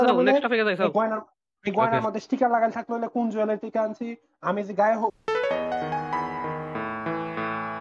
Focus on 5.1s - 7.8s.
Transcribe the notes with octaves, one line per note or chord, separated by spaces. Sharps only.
A4
B4
C#5
E2 D#5
F#5
D#3
G#5
E2 B5
D#3
A2
E3
A2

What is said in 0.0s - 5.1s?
গয়নার এই গয়নার মধ্যে স্টিকার লাগাই থাকলে হলে কোন জুয়েলারি থেকে আনছি? আমি যে গায়ে